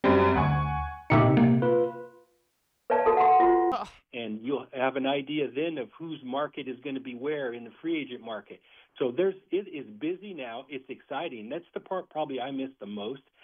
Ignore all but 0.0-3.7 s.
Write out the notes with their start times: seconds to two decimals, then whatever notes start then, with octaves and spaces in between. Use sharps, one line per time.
0.04 F#2 G3 C4
0.36 D2 F#5 G#5 C#6
1.10 A#2 C#3 D#4 G4 E5 C#7
1.22 C3
1.37 A#3
1.62 F4 B4
2.90 B4 C#5 D5 F5 A5 A#5
3.05 F#4 A4 A5
3.17 F#5 A#5 C6
3.40 F4 F#4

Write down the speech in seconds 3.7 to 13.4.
Oh. and you'll have an idea then of whose market is going to be where in the free agent market. So there's it is busy now. It's exciting. That's the part probably I miss the most